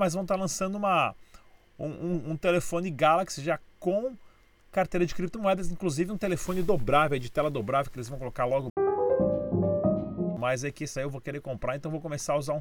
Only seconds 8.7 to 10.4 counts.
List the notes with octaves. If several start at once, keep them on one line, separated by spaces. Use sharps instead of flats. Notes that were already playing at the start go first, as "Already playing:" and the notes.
G4
G#4
B4
C5
G#1 D5
G2 F3 G#3
D5
G#1 D#5
F3 G#3